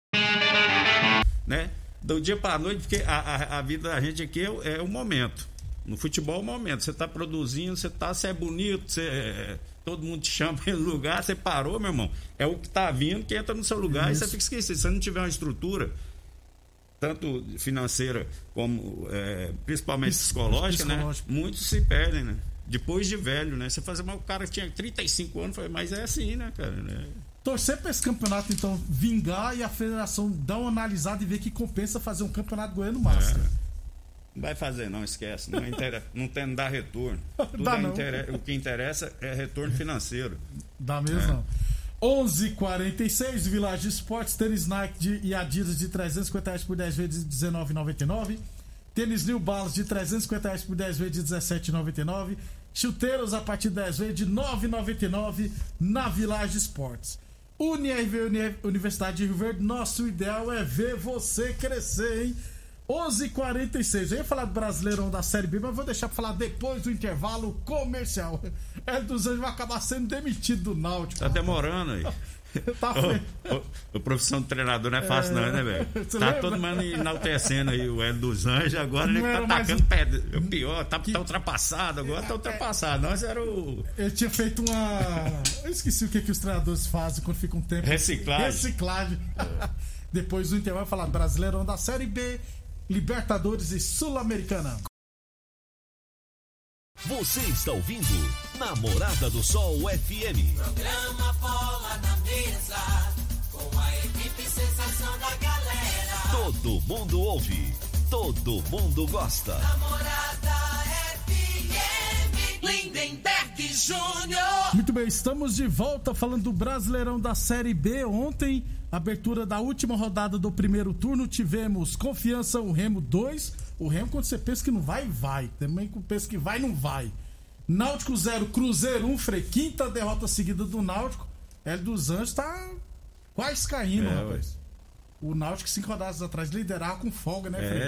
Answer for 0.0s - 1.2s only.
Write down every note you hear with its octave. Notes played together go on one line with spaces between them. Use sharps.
G#3
D4
G#3
G2
A3
A2